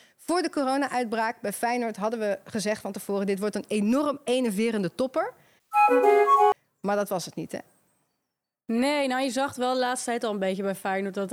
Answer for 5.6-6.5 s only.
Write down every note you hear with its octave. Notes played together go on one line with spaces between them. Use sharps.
G#5 E6
C#4 B4
G4 G#4 F5 G#5
C#6
G#4 F#5 G#5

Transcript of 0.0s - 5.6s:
Voor de corona-uitbraak bij Feyenoord hadden we gezegd van tevoren... dit wordt een enorm enerverende topper.